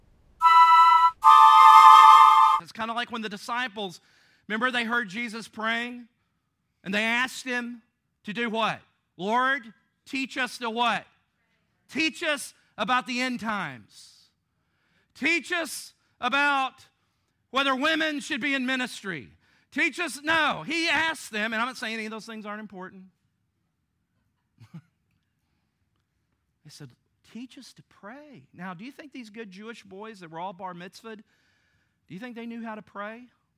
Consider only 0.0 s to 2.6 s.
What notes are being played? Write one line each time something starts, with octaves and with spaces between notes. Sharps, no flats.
B5 E6
A5 C6 D6 D#6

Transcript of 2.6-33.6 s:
It's kind of like when the disciples, remember, they heard Jesus praying and they asked him to do what? Lord, teach us to what? Teach us about the end times. Teach us about whether women should be in ministry. Teach us, no. He asked them, and I'm not saying any of those things aren't important. they said, Teach us to pray. Now, do you think these good Jewish boys that were all bar mitzvahed, do you think they knew how to pray?